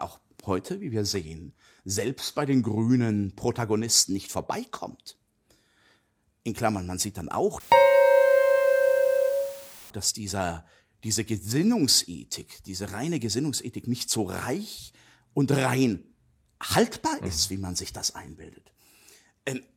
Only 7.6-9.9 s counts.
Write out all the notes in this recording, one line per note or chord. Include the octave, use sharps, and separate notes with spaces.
C5 C#5 A#5